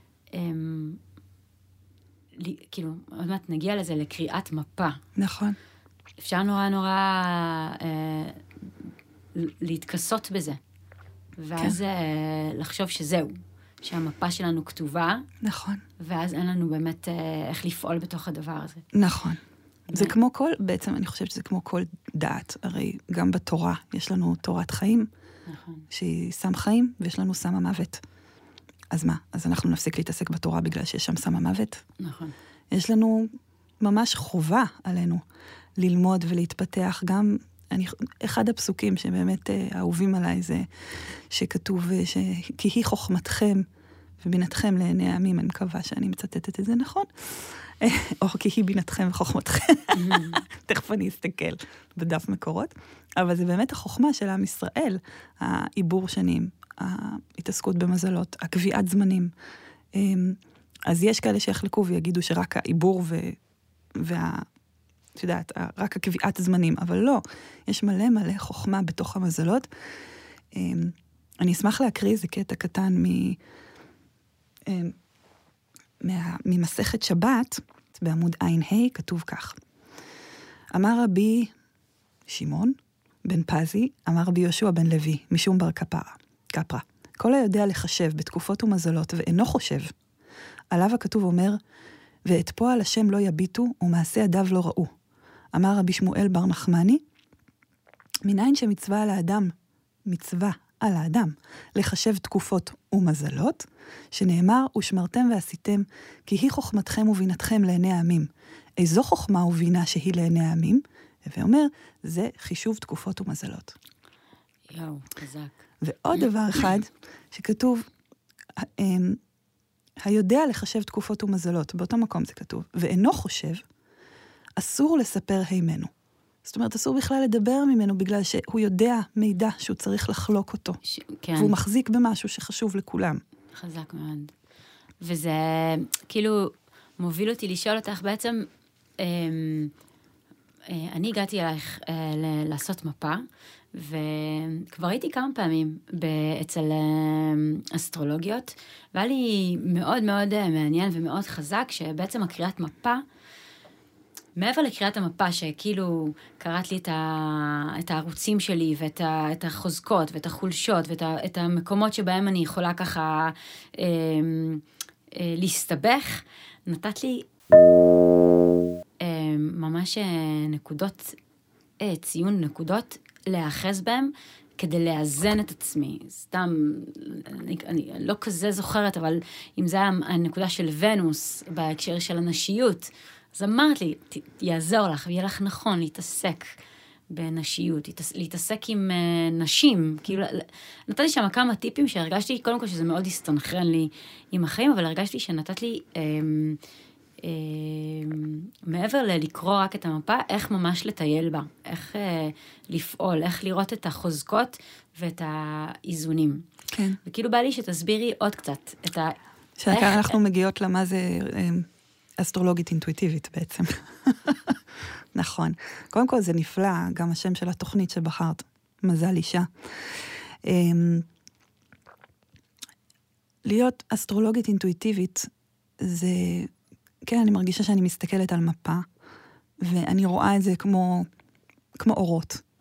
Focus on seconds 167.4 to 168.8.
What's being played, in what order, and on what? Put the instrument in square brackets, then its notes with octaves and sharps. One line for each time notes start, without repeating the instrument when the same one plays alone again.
[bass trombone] F2 [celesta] D#5